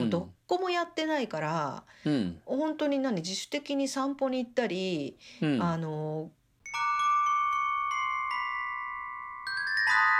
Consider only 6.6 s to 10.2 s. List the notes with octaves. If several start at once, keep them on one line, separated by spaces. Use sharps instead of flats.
C#7
A#5 D6 F#6 D7
D6 D7
C#6 C#7
C#6 C#7
C6 C7
B5 B6
G6
G#6
A6
A#6
A5 B5 C6 D#6 F#6 B6